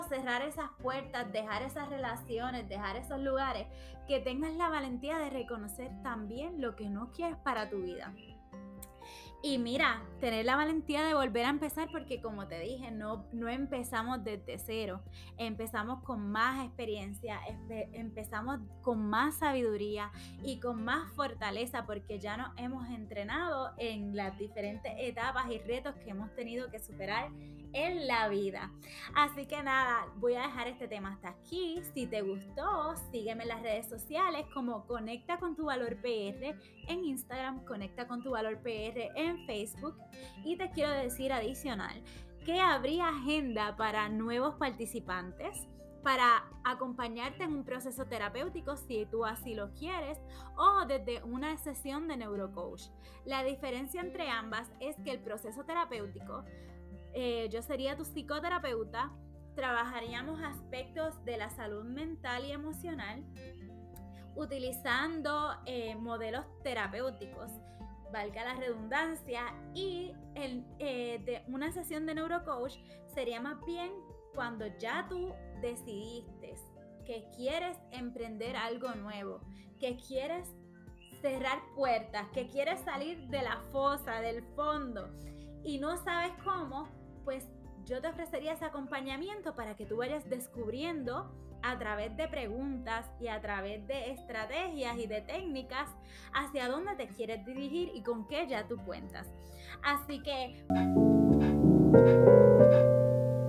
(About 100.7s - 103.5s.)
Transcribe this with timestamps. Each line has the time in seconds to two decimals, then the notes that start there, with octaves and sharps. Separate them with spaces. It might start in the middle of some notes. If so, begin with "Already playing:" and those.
Already playing: F#2 E5 F#5
100.96 C#3 E3 A3
101.29 D2
101.61 C3 D#3 F#3
101.94 B2 A#4 C5
102.22 C5
102.27 G#3 B3 B4 C#5
102.59 B2 C5 D5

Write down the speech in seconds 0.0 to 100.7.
cerrar esas puertas, dejar esas relaciones, dejar esos lugares, que tengas la valentía de reconocer también lo que no quieres para tu vida. Y mira, tener la valentía de volver a empezar porque como te dije, no, no empezamos desde cero, empezamos con más experiencia, empezamos con más sabiduría y con más fortaleza porque ya nos hemos entrenado en las diferentes etapas y retos que hemos tenido que superar en la vida. Así que nada, voy a dejar este tema hasta aquí. Si te gustó, sígueme en las redes sociales como Conecta con tu Valor PR en Instagram, Conecta con tu Valor PR en Facebook. Y te quiero decir adicional que habría agenda para nuevos participantes para acompañarte en un proceso terapéutico si tú así lo quieres o desde una sesión de neurocoach. La diferencia entre ambas es que el proceso terapéutico eh, yo sería tu psicoterapeuta, trabajaríamos aspectos de la salud mental y emocional utilizando eh, modelos terapéuticos, valga la redundancia, y eh, de una sesión de neurocoach sería más bien cuando ya tú decidiste que quieres emprender algo nuevo, que quieres cerrar puertas, que quieres salir de la fosa, del fondo y no sabes cómo, pues yo te ofrecería ese acompañamiento para que tú vayas descubriendo a través de preguntas y a través de estrategias y de técnicas hacia dónde te quieres dirigir y con qué ya tú cuentas. Así que